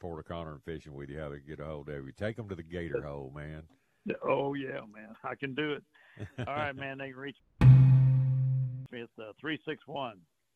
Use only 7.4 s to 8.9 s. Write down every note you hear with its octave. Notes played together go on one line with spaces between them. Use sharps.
C3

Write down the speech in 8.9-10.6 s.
me at uh, three six one